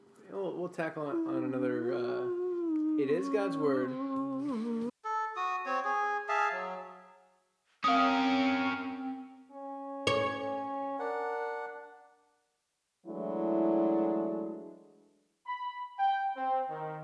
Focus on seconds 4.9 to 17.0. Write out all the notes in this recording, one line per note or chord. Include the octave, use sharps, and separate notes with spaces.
A4
F#4 D#6
C4 C#5
G#4
G#4 E5 F5 A5
F#3
C4 C#4 A#4 F5 D#6
C#4
C#5
D4 A#4 F#5
E3 F#3 G#3 A3 D4 E4
B5
G5
C4
D#3